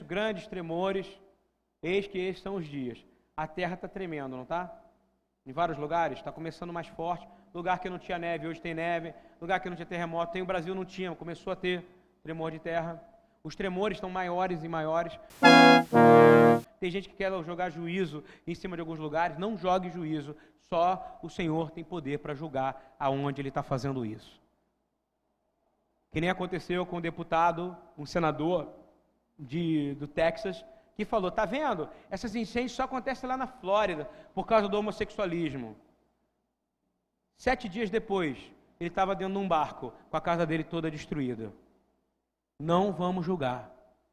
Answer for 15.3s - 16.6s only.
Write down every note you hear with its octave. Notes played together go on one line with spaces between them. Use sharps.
E3 B3 C#4 F5 G#5
A#2 D#3 A#3